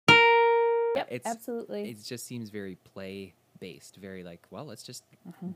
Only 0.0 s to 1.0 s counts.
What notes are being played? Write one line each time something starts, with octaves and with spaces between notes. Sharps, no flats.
A#4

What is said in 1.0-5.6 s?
Yep, it's absolutely. It just seems very play based, very like, well, let's just Mm-hmm.